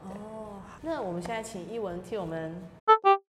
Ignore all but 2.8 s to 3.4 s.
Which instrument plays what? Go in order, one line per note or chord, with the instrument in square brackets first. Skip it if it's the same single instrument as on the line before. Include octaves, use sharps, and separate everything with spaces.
[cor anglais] A4
G4